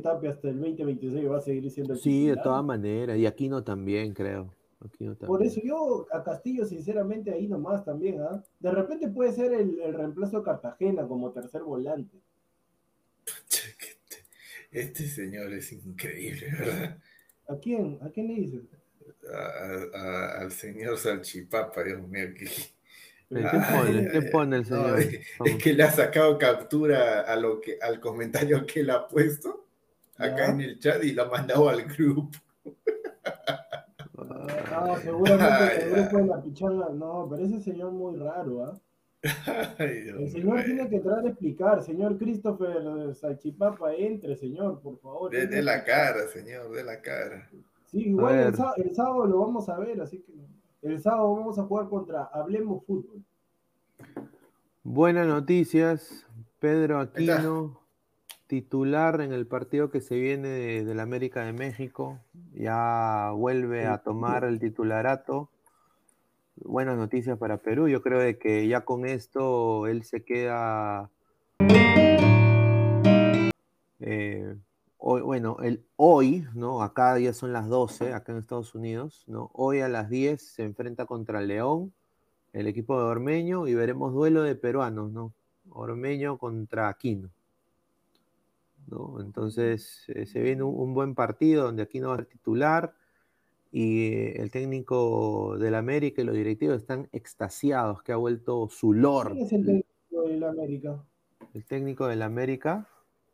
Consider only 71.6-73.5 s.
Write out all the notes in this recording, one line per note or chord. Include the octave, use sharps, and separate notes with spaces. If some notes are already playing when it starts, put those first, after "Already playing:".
Already playing: F#2 D3 G3
A3
A#3
D#4
A2 F#3 D4
A#2 G3 D#4
E4